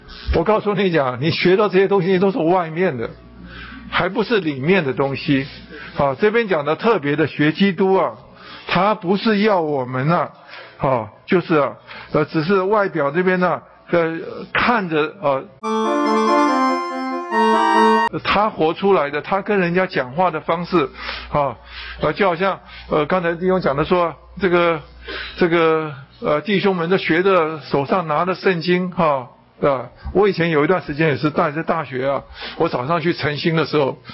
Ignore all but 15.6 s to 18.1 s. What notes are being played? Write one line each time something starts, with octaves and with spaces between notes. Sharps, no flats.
A3 D6
D4 F4
A3 C6
D6
D4 F4 C6
D6
C4 C6
F4
C4
F4
A3 A#5
E4 G4
A3